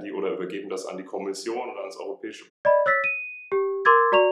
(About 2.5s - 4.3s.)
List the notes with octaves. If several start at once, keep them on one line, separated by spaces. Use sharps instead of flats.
D5 D#5 B5
C#5 E6 A6 B6
D#7
G4
A#4 C6 D6 E6 G#6 A6
F#4 D5 A#5 C#6 F7